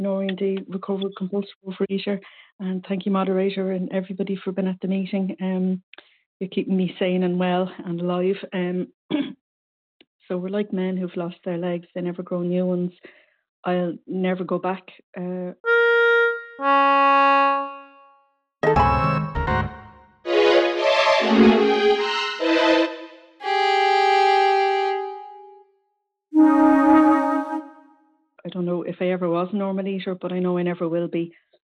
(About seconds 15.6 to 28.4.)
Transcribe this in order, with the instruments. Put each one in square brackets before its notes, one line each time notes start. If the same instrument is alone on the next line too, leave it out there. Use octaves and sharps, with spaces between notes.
[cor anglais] A#4
C#4
[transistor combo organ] D#3 [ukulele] A4 D#5
[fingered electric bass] C#2 F#2 A2 [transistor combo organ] C3 C#5 E6 [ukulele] G#5 B5
[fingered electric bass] D#3 F#3 G#3
[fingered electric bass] D#1 C#2 [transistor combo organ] A#4
[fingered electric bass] D2 G#2 [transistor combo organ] F#4 C5 A#5
[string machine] F4 G#4 B4 C#5 D#5
C#5 D#5 E5 A5 C6 D6
A3 A#3 C#4 F#4 G#4
G#4 G5
A#5 C6 E6 F#6
E4 B4 C5 D#5 A5
[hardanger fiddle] G4 G#4
[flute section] C#4 D#4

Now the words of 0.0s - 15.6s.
Noreen D, recovered compulsive overeater. And thank you, moderator, and everybody for being at the meeting. Um, you're keeping me sane and well and alive. Um, so we're like men who've lost their legs, they never grow new ones. I'll never go back. Uh,